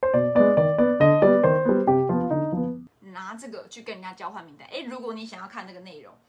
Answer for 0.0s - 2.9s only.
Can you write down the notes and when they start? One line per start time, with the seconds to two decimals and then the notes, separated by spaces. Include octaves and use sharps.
0.03 C5
0.14 B2 D5
0.35 G#3 B3 D5
0.57 D#3 D5
0.78 B3 D5
1.00 D3 D#5
1.22 G3 B3 D5
1.44 D#3 C5
1.65 G3 B3
1.87 C3 G4
2.09 F3 B3 F4
2.30 D3 D#4
2.52 F3 B3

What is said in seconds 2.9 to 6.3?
拿这个去跟人家交换名单。诶，如果你想要看这个内容，